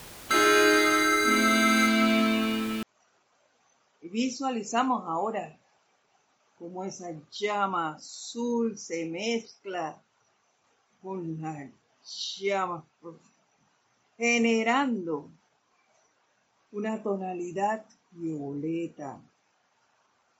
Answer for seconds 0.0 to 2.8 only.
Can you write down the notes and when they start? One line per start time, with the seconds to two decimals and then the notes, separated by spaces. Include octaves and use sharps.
0.31 D#4 F4 G#4 E6 G6 C7
1.24 A3 C4 E4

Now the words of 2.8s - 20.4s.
Y visualizamos ahora cómo esa llama azul se mezcla con la llama generando una tonalidad violeta